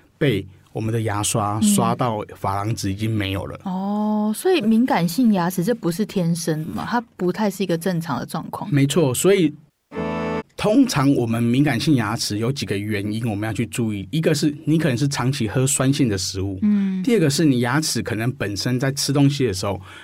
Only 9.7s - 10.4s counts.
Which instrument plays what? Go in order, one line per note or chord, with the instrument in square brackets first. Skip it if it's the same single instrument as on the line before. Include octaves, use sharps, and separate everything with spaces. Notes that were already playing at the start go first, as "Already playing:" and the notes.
[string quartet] E2 E3 A3 D4 A4